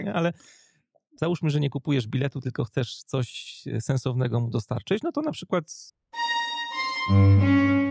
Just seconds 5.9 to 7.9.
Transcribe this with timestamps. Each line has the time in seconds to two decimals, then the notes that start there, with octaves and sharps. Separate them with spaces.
6.14 A#5
6.74 C6
7.09 G2
7.40 C#4